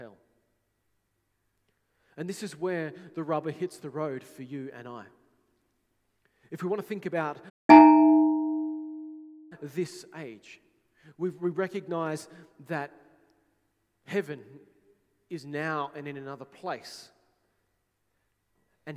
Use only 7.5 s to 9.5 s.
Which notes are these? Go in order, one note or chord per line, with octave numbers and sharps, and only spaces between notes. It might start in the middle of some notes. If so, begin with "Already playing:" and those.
D#4 E5 G#5 A#5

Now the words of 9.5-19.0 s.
this age, we, we recognize that heaven is now and in another place. And